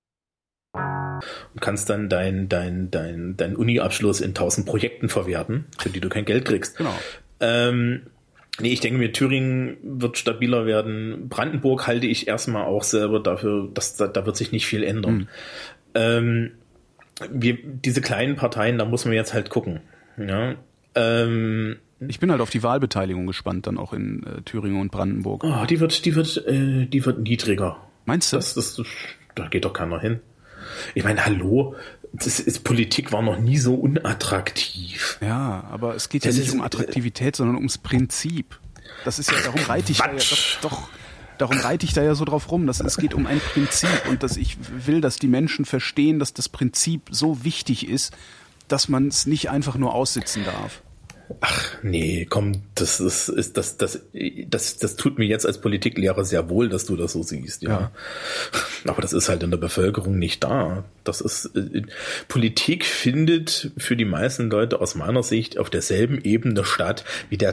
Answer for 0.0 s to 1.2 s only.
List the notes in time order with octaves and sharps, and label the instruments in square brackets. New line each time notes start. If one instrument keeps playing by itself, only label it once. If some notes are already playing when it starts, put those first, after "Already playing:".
[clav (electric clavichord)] F#2 C#3 F#3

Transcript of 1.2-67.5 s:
Und kannst dann dein, dein, dein, dein Uni-Abschluss in tausend Projekten verwerten, für die du kein Geld kriegst. Genau. Ähm, nee, ich denke mir, Thüringen wird stabiler werden. Brandenburg halte ich erstmal auch selber dafür, dass da, da wird sich nicht viel ändern. Mhm. Ähm, wir, diese kleinen Parteien, da muss man jetzt halt gucken. Ja. Ähm, ich bin halt auf die Wahlbeteiligung gespannt, dann auch in äh, Thüringen und Brandenburg. Oh, die wird, die wird, äh, die wird niedriger. Meinst du? Das, das, das, da geht doch keiner hin. Ich meine, hallo, das ist, Politik war noch nie so unattraktiv. Ja, aber es geht das ja nicht ist, um Attraktivität, sondern ums Prinzip. Das ist ja, darum reite ich da ja doch, doch darum reite ich da ja so drauf rum, dass es geht um ein Prinzip und dass ich will, dass die Menschen verstehen, dass das Prinzip so wichtig ist, dass man es nicht einfach nur aussitzen darf. Ach nee, komm, das ist, ist das, das, das, das tut mir jetzt als Politiklehrer sehr wohl, dass du das so siehst, ja. ja. Aber das ist halt in der Bevölkerung nicht da. Das ist äh, Politik findet für die meisten Leute aus meiner Sicht auf derselben Ebene statt wie der